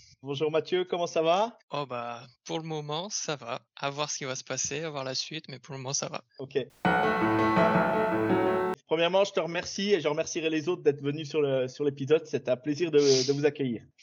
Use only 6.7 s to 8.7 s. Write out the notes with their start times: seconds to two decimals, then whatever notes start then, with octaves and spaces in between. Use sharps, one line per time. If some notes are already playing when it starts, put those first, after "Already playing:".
6.85 B1 F#5
7.03 A3
7.21 A2
7.39 A3
7.56 B1 E5
7.75 B1
7.93 A3
8.11 A2
8.29 F#3
8.47 A3